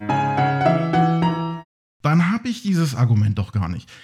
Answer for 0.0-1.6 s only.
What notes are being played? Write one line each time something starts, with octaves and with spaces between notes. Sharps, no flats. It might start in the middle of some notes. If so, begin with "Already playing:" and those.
Already playing: G#2
C#3 G#5
C#3 F#5
F#5
E3 E5
E3 F#5
E3 A#5